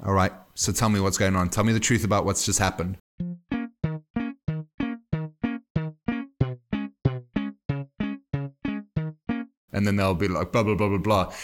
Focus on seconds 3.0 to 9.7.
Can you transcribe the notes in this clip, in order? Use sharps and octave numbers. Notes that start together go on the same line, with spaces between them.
F3
A#3 C#4
D#3
A#3 C#4
D#3
A#3 C#4
D#3
A#3 C#4
D#3
A#3 C#4
B2
G#3 C#4
B2
G#3 C#4
C#3
G#3 C#4
C#3
G#3 C#4
D#3
A#3 C#4